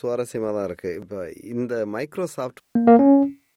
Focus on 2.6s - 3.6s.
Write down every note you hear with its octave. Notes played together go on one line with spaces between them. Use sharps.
A#3
A#3
C#4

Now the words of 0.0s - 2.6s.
சுவாரஸ்யமாக தான் இருக்கு. இப்போ இந்த மைக்ரோசாஃப்ட்